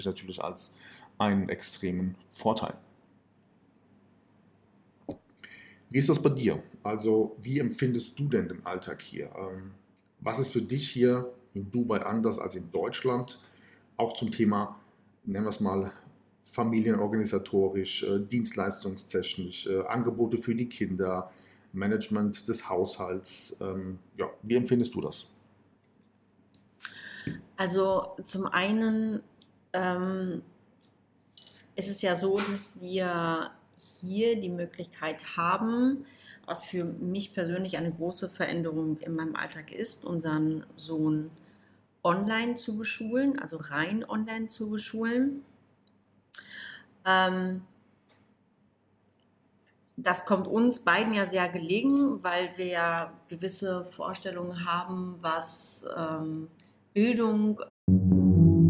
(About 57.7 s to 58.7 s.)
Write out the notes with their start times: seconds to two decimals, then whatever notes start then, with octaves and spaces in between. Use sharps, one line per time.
57.88 F#2
58.12 F#2
58.35 E3